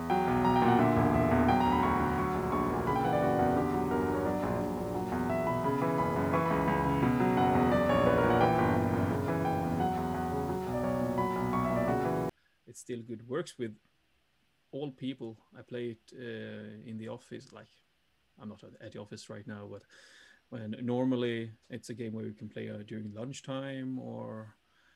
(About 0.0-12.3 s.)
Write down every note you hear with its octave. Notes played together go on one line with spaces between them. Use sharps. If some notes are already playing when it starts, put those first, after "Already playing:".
Already playing: E2
F#3 G5
B1
B1 A#5
G5
A#2
F#5
D3 E5
E1
E1 E5
E2
F#3 G5
A#5
D2
B5
D2 C#6
D3
F#3 C#6
A#1
A#1 C#6
A#2
C#3 B5
G5
E3 F#5
D5
F#1 F#4
E2 F#4
D3 G4
F#3
G1 A#4
G2
C#5
F#3 D5
A#1
A#1
A#2
F#3
E2
E2 E5
B2 B5
C#3 B5
E3
F#1 B5
F#2
E3 C#6
B5
C#2
C#2
C#3
B2
F#3
F#1 F#5
E2
F#3 D5
A#1 C#5
A#1 B4
A#4
A#2
F#5
E3 G5
G1
G1
F#2
C#3
E3
F#1 G5
E2
F#3 F#5
E2
E2 F#5
C#3
F#3
B1
D5
B1 C#5
A#2
F#3 B5
B1
B1 C#6
E5
A#2
D5
C#3 F#4
E3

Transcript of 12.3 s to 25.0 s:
it's still good. Works with all people. I play it uh, in the office, like I'm not at the office right now, but when normally it's a game where you can play uh, during lunchtime or